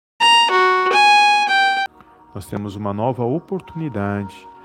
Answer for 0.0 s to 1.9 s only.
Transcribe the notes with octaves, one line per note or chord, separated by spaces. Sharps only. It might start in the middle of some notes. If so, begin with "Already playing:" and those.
A#5
F#4
G#5
G5